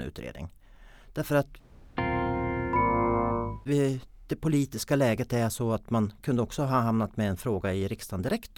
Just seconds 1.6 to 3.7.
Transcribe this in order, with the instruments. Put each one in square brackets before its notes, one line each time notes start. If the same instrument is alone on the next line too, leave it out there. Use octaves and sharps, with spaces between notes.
[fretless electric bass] D#1 B1 [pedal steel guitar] C4 F4 A#4
[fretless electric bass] G#1 G2 [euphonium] A#2 [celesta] B5 C#7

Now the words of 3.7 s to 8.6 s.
vi, det politiska läget är så att man kunde också ha hamnat med en fråga i riksdagen direkt